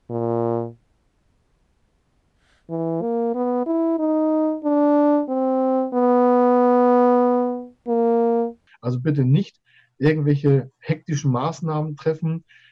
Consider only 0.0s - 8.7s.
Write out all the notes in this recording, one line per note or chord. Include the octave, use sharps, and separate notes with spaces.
A#2
E3
A#3
B3
E4
D#4
D4
C4
B3
A#3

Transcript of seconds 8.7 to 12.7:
Also bitte nicht irgendwelche hektischen Maßnahmen treffen,